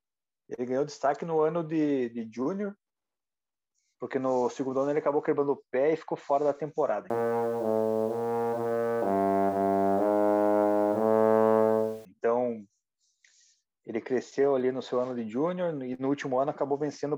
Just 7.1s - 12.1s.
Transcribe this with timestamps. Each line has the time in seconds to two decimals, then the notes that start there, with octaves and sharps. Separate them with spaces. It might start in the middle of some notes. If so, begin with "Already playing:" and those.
Already playing: A#2
7.60 A2
8.08 A#2
8.55 A#2
9.02 G2
9.51 G2
9.98 G#2
10.94 A2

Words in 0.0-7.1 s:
Ele ganhou destaque no ano de, de júnior, porque no segundo ano ele acabou quebrando o pé e ficou fora da temporada.